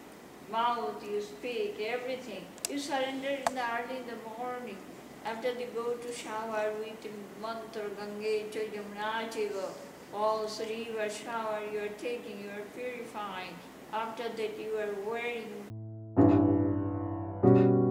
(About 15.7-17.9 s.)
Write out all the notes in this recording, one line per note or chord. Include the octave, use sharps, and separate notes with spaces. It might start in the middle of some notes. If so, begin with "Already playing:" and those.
Already playing: A2
A1 G2 E3
B2 G3 C#4 F#4